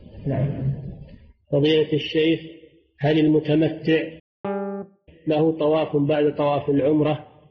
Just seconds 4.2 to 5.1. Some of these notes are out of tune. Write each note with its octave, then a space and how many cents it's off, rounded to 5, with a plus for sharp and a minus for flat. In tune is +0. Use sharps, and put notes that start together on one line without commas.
G3 +10 G#4 -15